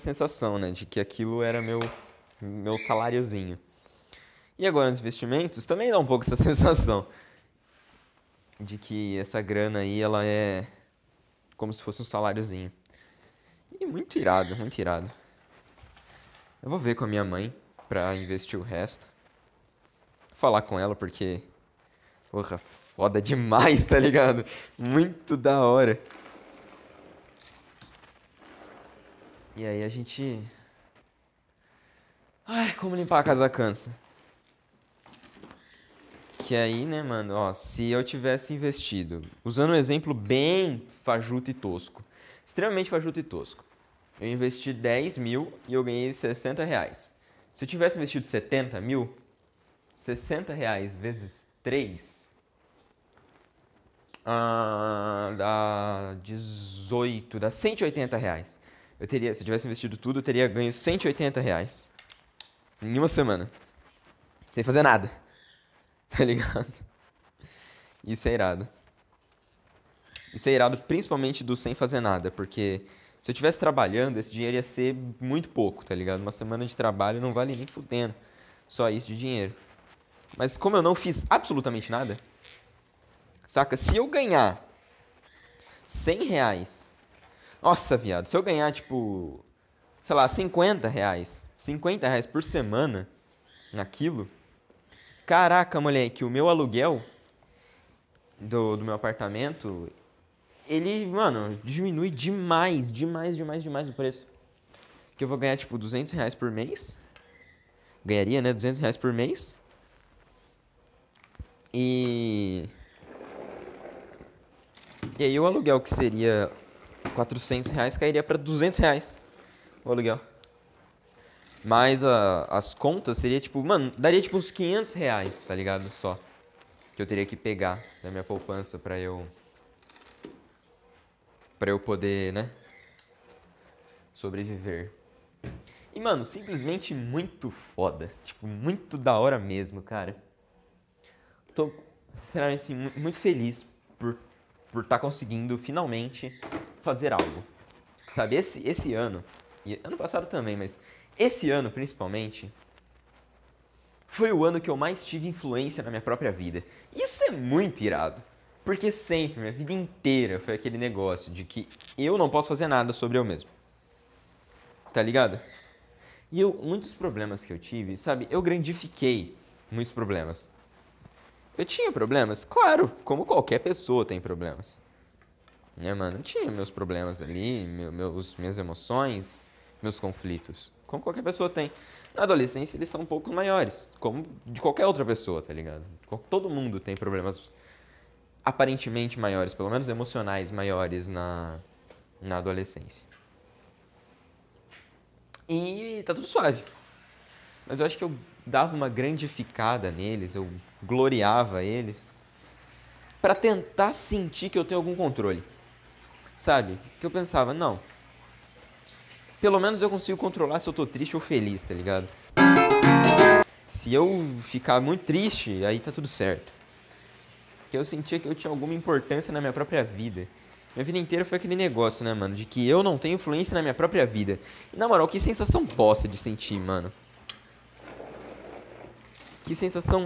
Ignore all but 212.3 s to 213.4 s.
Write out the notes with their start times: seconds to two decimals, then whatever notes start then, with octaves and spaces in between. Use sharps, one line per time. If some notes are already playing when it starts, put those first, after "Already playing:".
212.37 F3 G3 C#4
212.56 F4 A4
212.70 G#4
212.83 C#3 F3 A#3 F4
213.04 D#4 A4 E5
213.18 A2 G#3 F#4 G4 C5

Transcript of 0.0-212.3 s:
sensação, né? De que aquilo era meu, meu saláriozinho. E agora nos investimentos também dá um pouco essa sensação de que essa grana aí ela é como se fosse um saláriozinho. E muito irado, muito irado. Eu vou ver com a minha mãe pra investir o resto. Falar com ela porque porra, foda demais, tá ligado? Muito da hora. E aí a gente Ai, como limpar a casa cansa que aí, né, mano, ó, se eu tivesse investido, usando um exemplo bem fajuto e tosco, extremamente fajuto e tosco, eu investi 10 mil e eu ganhei 60 reais. Se eu tivesse investido 70 mil, 60 reais vezes 3 ah, dá 18, dá 180 reais. Eu teria, se eu tivesse investido tudo, eu teria ganho 180 reais em uma semana, sem fazer nada. Tá ligado? Isso é irado. Isso é irado principalmente do sem fazer nada, porque se eu estivesse trabalhando, esse dinheiro ia ser muito pouco, tá ligado? Uma semana de trabalho não vale nem fudendo. Só isso de dinheiro. Mas como eu não fiz absolutamente nada, saca? Se eu ganhar 100 reais, nossa, viado, se eu ganhar, tipo, sei lá, 50 reais, 50 reais por semana naquilo, Caraca, moleque, o meu aluguel do, do meu apartamento, ele, mano, diminui demais, demais, demais, demais o preço. que eu vou ganhar tipo 200 reais por mês. Ganharia, né? 200 reais por mês. E. E aí o aluguel que seria 400 reais cairia para 200 reais o aluguel. Mas a, as contas seria tipo, mano, daria tipo uns 500 reais, tá ligado? Só. Que eu teria que pegar da minha poupança pra eu. Pra eu poder, né? Sobreviver. E, mano, simplesmente muito foda. Tipo, muito da hora mesmo, cara. Tô, sinceramente, assim, muito feliz por estar por tá conseguindo finalmente fazer algo. Sabe, esse, esse ano, e ano passado também, mas esse ano principalmente, foi o ano que eu mais tive influência na minha própria vida. Isso é muito irado. Porque sempre, minha vida inteira, foi aquele negócio de que eu não posso fazer nada sobre eu mesmo. Tá ligado? E eu, muitos problemas que eu tive, sabe, eu grandifiquei muitos problemas. Eu tinha problemas? Claro, como qualquer pessoa tem problemas. Né, mano? Tinha meus problemas ali, meus, minhas emoções, meus conflitos. Como qualquer pessoa tem. Na adolescência eles são um pouco maiores, como de qualquer outra pessoa, tá ligado? Todo mundo tem problemas aparentemente maiores, pelo menos emocionais maiores na, na adolescência. E tá tudo suave. Mas eu acho que eu dava uma grandificada neles, eu gloriava eles, para tentar sentir que eu tenho algum controle. Sabe? Que eu pensava, não. Pelo menos eu consigo controlar se eu tô triste ou feliz, tá ligado?